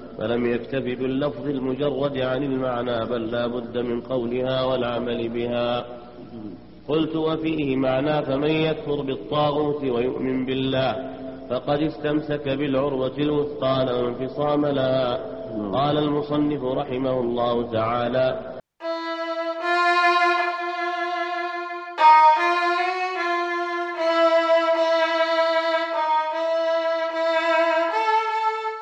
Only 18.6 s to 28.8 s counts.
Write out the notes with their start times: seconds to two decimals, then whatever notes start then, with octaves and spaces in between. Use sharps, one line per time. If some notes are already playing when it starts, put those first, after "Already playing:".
18.82 E4
19.61 F4
20.40 F4
21.98 D#4
22.39 F4
22.78 F#4
23.18 F4
23.97 E4
24.76 E4
25.93 D#4
26.34 E4
27.12 E4
27.91 A4
28.31 A4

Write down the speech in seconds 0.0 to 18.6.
فلم يكتف باللفظ المجرد عن المعنى بل لا بد من قولها والعمل بها. قلت وفيه معنى فمن يكفر بالطاغوت ويؤمن بالله فقد استمسك بالعروة الوثقى لا انفصام لها قال المصنف رحمه الله تعالى